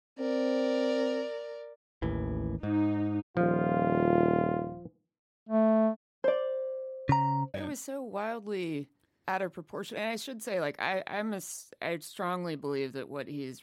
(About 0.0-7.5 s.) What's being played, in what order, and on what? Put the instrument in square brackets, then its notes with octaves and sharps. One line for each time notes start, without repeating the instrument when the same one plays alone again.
[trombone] C4 [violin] A#4 D5
[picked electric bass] A1 D#2 E3
[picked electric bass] G#2 [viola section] D#4
[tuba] D#1 [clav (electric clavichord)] F3 [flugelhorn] F4
[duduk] A3
[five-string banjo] C5 D5
[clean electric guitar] C#3 A#5